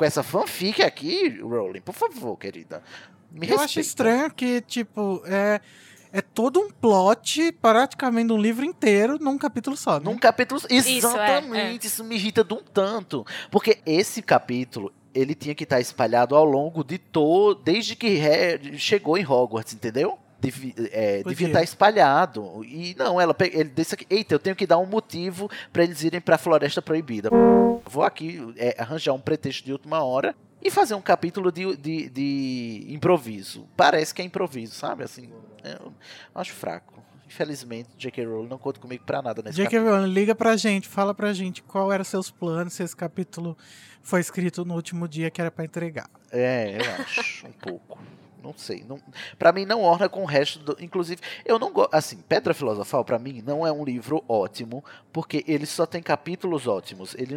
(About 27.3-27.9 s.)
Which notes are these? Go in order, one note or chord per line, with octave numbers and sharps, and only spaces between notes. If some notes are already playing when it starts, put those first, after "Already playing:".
Already playing: G3 A#3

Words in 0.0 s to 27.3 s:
essa fanfic aqui, Rowling, por favor, querida. Me Eu acho respeita. estranho que, tipo, é, é todo um plot, praticamente um livro inteiro, num capítulo só. Né? Num capítulo. é, Exatamente, isso, me irrita de um tanto. Porque esse capítulo. Ele tinha que estar espalhado ao longo de todo. Desde que Harry chegou em Hogwarts, entendeu? Devi, é, devia estar espalhado. E não, ela pe- ele disse aqui, eita, eu tenho que dar um motivo para eles irem para a Floresta Proibida.